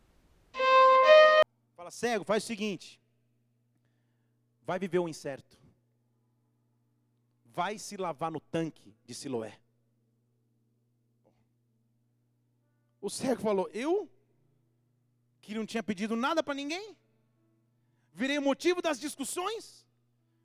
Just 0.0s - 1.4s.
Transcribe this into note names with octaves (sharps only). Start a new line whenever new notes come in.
C5
D#5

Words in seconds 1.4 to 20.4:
Fala, cego, faz o seguinte. Vai viver o um incerto. Vai se lavar no tanque de Siloé. O cego falou, eu? Que não tinha pedido nada para ninguém? Virei o motivo das discussões?